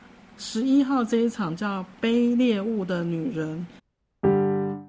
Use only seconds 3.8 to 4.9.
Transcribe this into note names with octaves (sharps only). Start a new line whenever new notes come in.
G2 D3 G3 G4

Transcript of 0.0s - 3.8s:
十一号这一场叫《背猎物的女人》，